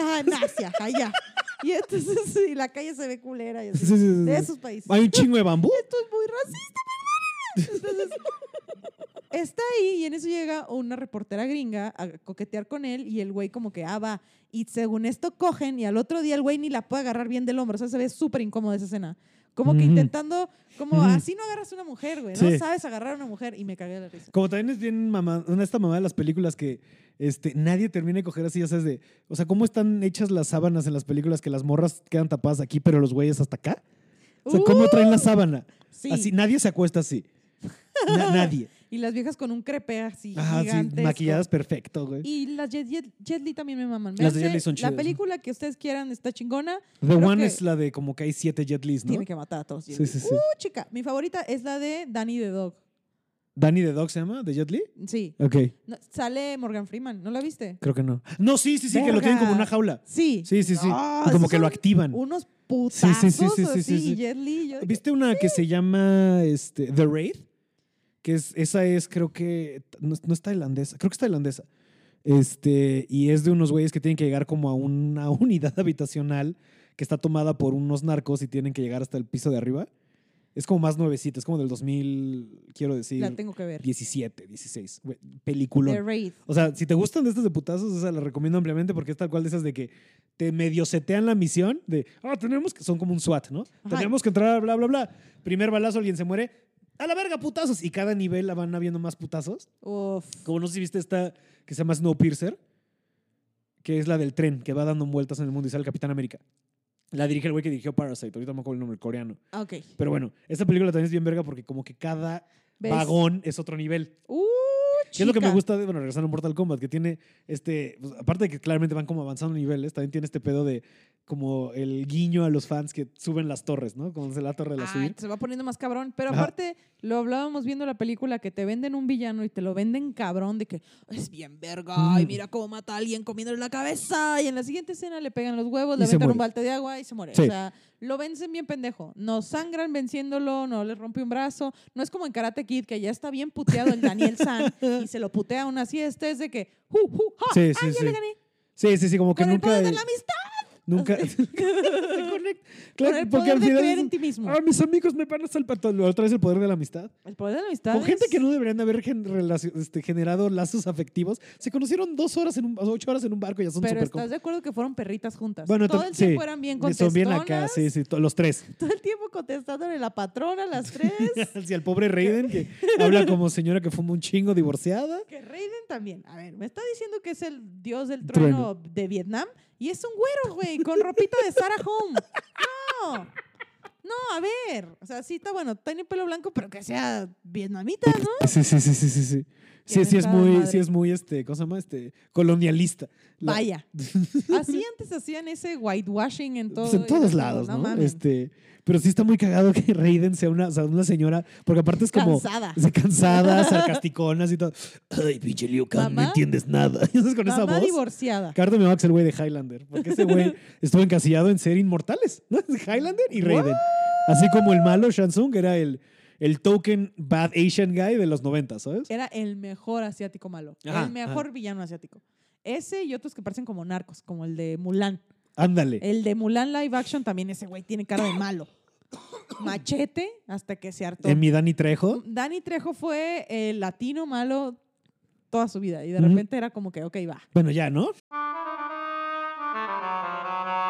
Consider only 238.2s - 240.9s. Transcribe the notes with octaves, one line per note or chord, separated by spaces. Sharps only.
D4
E4
D#4
D4
D#4
D4
A3
G3
F#3
F3
F#3
F#3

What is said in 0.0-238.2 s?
Ah, en Asia, allá. Y entonces, sí, la calle se ve culera. Y así. Sí, sí, sí, de esos países. Hay un chingo de bambú. Esto es muy racista, perdónenme. Entonces, está ahí y en eso llega una reportera gringa a coquetear con él y el güey como que, ah, va. Y según esto cogen y al otro día el güey ni la puede agarrar bien del hombro. O sea, se ve súper incómoda esa escena. Como que intentando, como así no agarras a una mujer, güey. No sabes agarrar a una mujer y me cagué de la risa. Como también es bien mamá, una esta mamá de las películas que este, nadie termina de coger así, ya sabes, de. O sea, ¿cómo están hechas las sábanas en las películas que las morras quedan tapadas aquí, pero los güeyes hasta acá? O sea, ¿cómo traen la sábana? Uh, Sí. Así, nadie se acuesta así. Na- nadie. Y las viejas con un crepe así Ajá, sí, maquilladas perfecto, güey. Y las Jet, Jet- Jet Li también me maman. Las de Jet Li son La chidas. película que ustedes quieran está chingona. The creo One que- es la de como que hay siete Jet Lis, ¿no? Tiene que matar a todos. Sí, sí, sí. Uh, chica. Mi favorita es la de Danny the Dog. ¿Danny the Dog se llama? ¿De Jet Li? Sí. Ok, No, sale Morgan Freeman. ¿No la viste? creo que no. No, sí, sí, sí, que lo tienen como una jaula. Sí. Sí, sí, sí. Ah, como que lo activan. Unos putazos sí, sí, sí, sí, sí, sí. y Jet Li. yo- ¿Viste una que se llama este, The Raid? Que es, esa es, creo que, no, no es tailandesa, creo que es tailandesa. Este, y es de unos güeyes que tienen que llegar como a una unidad habitacional que está tomada por unos narcos y tienen que llegar hasta el piso de arriba. Es como más nuevecita, es como del 2000, quiero decir, La tengo que ver. 17, 16. güey, Peliculón. The Raid. O sea, si te gustan de estas de putazos, esa la recomiendo ampliamente porque es tal cual de esas de que te medio setean la misión de, ah, tenemos que, son como un SWAT, ¿no? Ajá. Tenemos que entrar, bla, bla, bla. Primer balazo, alguien se muere. A la verga, putazos. Y cada nivel la van habiendo más putazos. Uf. Como no sé si viste esta que se llama Snowpiercer, que es la del tren que va dando vueltas en el mundo y sale el Capitán América. La dirige el güey que dirigió Parasite, ahorita me acuerdo el nombre, el coreano. Ok. Pero bueno, esta película también es bien verga porque como que cada ¿Ves? vagón es otro nivel. Uh, ¿Qué es lo que me gusta de, bueno, regresando a Mortal Kombat? Que tiene este, pues, aparte de que claramente van como avanzando niveles, también tiene este pedo de como el guiño a los fans que suben las torres, ¿no? Como se la torre de la Ah, subir. se va poniendo más cabrón. Pero aparte, lo hablábamos viendo la película que te venden un villano y te lo venden cabrón de que es bien verga y Mm. mira cómo mata a alguien comiéndole la cabeza. Y en la siguiente escena le pegan los huevos, le Y aventan un balte de agua y se muere. Sí. O sea, lo vencen bien pendejo. No sangran venciéndolo, no les rompe un brazo. No es como en Karate Kid que ya está bien puteado el Daniel San y se lo putea aún así. Este es de que, ¡ju, ju, ja! Sí, ¡Ay, sí, le gané! Sí, sí, sí, como que Con el nunca. poder de la amistad. Nunca. se conecta. Claro, con el porque poder al de final creer es- en ti mismo. Ah, mis amigos me van a salvar. Otra vez el poder de la amistad. El poder de la amistad. Con gente es- que no deberían de haber gen- relacio- este, generado lazos afectivos. Se conocieron dos horas en un, ocho horas en un barco y ya son Pero súper estás de acuerdo que fueron perritas juntas. Bueno, todo el sí. tiempo eran bien Son bien acá, sí, sí, to- los tres. Todo el tiempo contestándole la patrona, las tres. Hacia el pobre Raiden que habla como señora que fuma un chingo divorciada. que Raiden también. A ver, me está diciendo que es el dios del Trueno. trueno, de Vietnam y es un güero, güey, con ropita de Sarah Home. No. No, a ver. O sea, sí está bueno, tiene pelo blanco, pero que sea vietnamita, ¿no? Sí, sí, sí, sí, sí, sí. Sí, es muy, madre. sí es muy, este, ¿cómo se llama? Este, colonialista. La- Vaya. Así antes hacían ese whitewashing en todo. Pues en todos lados, ¿no? este, pero sí está muy cagado que Raiden sea una, o sea, una señora, porque aparte es como Cansada. cansada, sarcasticonas y todo. Ay, pinche Liu Kang, no entiendes nada. Y entonces con esa voz. divorciada. Cardo me va el güey de Highlander, porque ese güey estuvo encasillado en ser inmortales, ¿no? Highlander y Raiden. Así como el malo Shansung era el, el token bad Asian guy de los 90, ¿sabes? Era el mejor asiático malo. Ajá, el mejor villano asiático. Ese y otros que parecen como narcos, como el de Mulan. Ándale. El de Mulan live action también ese güey tiene cara de malo. Machete hasta que se hartó. En mi Dani Trejo. Danny Trejo fue el latino malo toda su vida y de repente era como que, ok, va, Bueno, ya, ¿no?